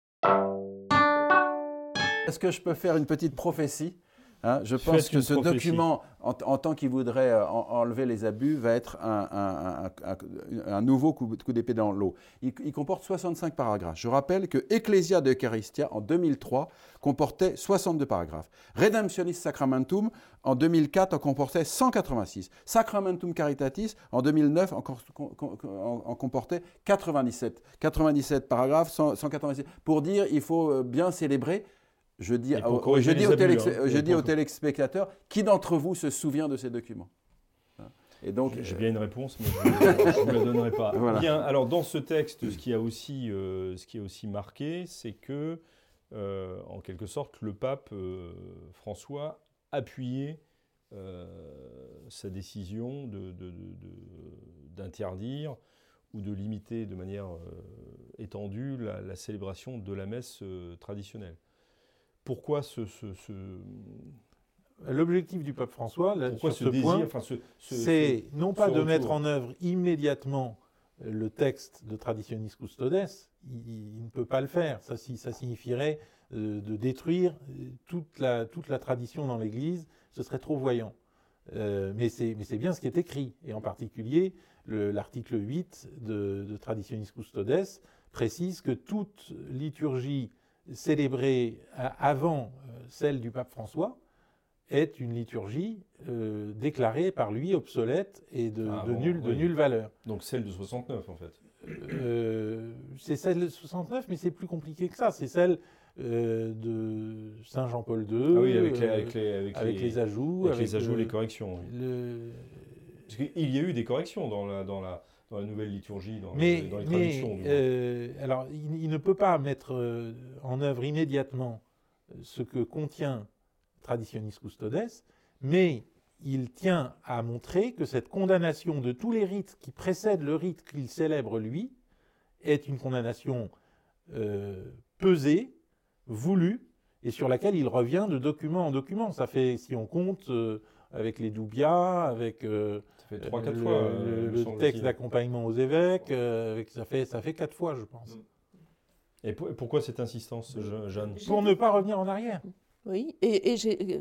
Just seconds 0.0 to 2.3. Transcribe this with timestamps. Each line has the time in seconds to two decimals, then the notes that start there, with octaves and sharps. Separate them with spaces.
0.23 G2 E5
0.91 D4
1.30 F#4
1.95 A4 G#5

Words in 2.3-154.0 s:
est-ce que je peux faire une petite prophétie? Hein, Je Faites pense que ce prophétie. document, en, en tant qu'il voudrait euh, en- enlever les abus, va être un, un- un- un- un nouveau coup, coup d'épée dans l'eau. Il, il comporte 65 paragraphes. Je rappelle que Ecclesia de Eucharistia, en 2003, comportait 62 paragraphes. Redemptionis Sacramentum, en 2004, en comportait 186. Sacramentum Caritatis, en 2009, en, en- comportait 97. 97 paragraphes, 100 186. Pour dire, il faut euh, bien célébrer. Je dis, au- je dis aux abus, hein. je Et dis pour- aux téléspectateurs, qui d'entre vous se souvient de ces documents Hein Et donc, J'ai bien une réponse, mais je ne la donnerai pas. Voilà. Bien, alors dans ce texte, ce qui a aussi, euh, ce qui est aussi marqué, c'est que, euh, en quelque sorte, le pape euh, François appuyait euh, sa décision de- de- de- de- d'interdire ou de limiter de manière euh, étendue la, la célébration de la messe euh, traditionnelle. Pourquoi ce, ce- ce- L'objectif du pape François, là, sur ce ce point, enfin, c'est non pas de retour. mettre en œuvre immédiatement le texte de Traditionis Custodes, il, il ne peut pas le faire. Ça, ça signifierait euh, de détruire euh, toute la, toute la tradition dans l'Église, ce serait trop voyant. Euh, mais c'est mais c'est bien ce qui est écrit, et en particulier le- l'article 8 de, de Traditionis Custodes précise que toute liturgie célébrée a- avant euh, celle du pape François est une liturgie euh, déclarée par lui obsolète et de, Ah de bon, nulle, de oui. nulle valeur. donc celle de 69 en fait. Euh, c'est celle de 69, mais c'est plus compliqué que ça. C'est celle euh, de Saint Jean-Paul II, Ah oui, avec les, euh, avec les, avec avec les- les ajouts, avec les ajouts, le- les corrections. oui. le- Parce qu'il y a eu des corrections dans la, dans la, dans la nouvelle liturgie, dans, Mais, les, dans les mais, traductions. du moins. euh, alors, il, il ne peut pas mettre euh, en œuvre immédiatement euh, ce que contient Traditionis Custodes, mais il tient à montrer que cette condamnation de tous les rites qui précèdent le rite qu'il célèbre lui est une condamnation euh, pesée, voulue, et sur laquelle il revient de document en document. Ça fait, si on compte, euh, avec les doubias, avec euh, ça fait 3-4 le, fois. le- euh, le texte d'accompagnement aux évêques, euh, avec- ça, fait, ça fait quatre fois, je pense. Et pour- pourquoi cette insistance, Je- Jeanne Pour ne pas revenir en arrière. Oui, et,